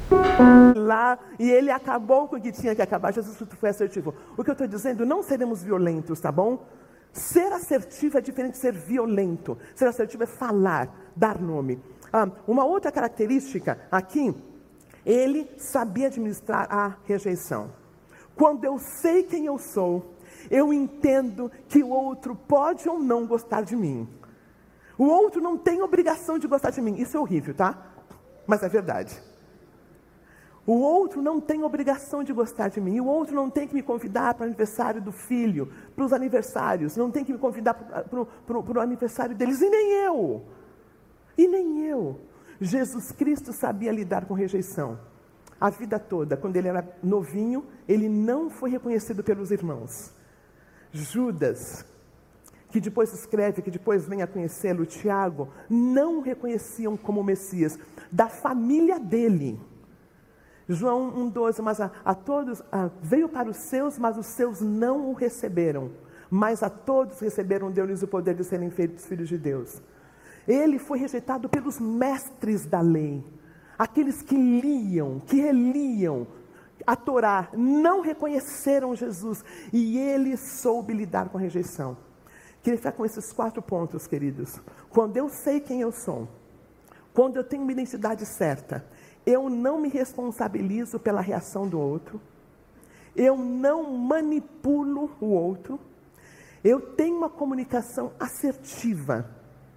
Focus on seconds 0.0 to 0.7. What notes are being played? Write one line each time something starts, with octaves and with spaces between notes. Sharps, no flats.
F#4
B3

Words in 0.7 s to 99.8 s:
lá e ele acabou com o que tinha que acabar. Jesus Cristo foi assertivo. O que eu estou dizendo, não seremos violentos, tá bom? Ser assertivo é diferente de ser violento. Ser assertivo é falar, dar nome. Ah, uma outra característica aqui, ele sabia administrar a rejeição. Quando eu sei quem eu sou, eu entendo que o outro pode ou não gostar de mim. O outro não tem obrigação de gostar de mim. Isso é horrível, tá? Mas é verdade. O outro não tem obrigação de gostar de mim. O outro não tem que me convidar para o aniversário do filho, para os aniversários. Não tem que me convidar para o aniversário deles. E nem eu. E nem eu. Jesus Cristo sabia lidar com rejeição. A vida toda, quando ele era novinho, ele não foi reconhecido pelos irmãos. Judas, que depois escreve, que depois vem a conhecê-lo, Tiago, não o reconheciam como Messias, da família dele. João 1,12, mas a, a todos, a, veio para os seus, mas os seus não o receberam. Mas a todos receberam, deu-lhes o poder de serem feitos filhos de Deus. Ele foi rejeitado pelos mestres da lei, aqueles que liam, que reliam a Torá, não reconheceram Jesus, e ele soube lidar com a rejeição. Queria ficar com esses quatro pontos, queridos. Quando eu sei quem eu sou, quando eu tenho uma identidade certa, eu não me responsabilizo pela reação do outro, eu não manipulo o outro, eu tenho uma comunicação assertiva